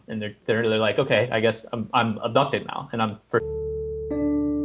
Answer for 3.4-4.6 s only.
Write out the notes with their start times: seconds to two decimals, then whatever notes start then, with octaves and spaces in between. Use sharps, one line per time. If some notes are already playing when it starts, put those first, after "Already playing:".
Already playing: D2 D3 F#3 A4
4.11 D4 D5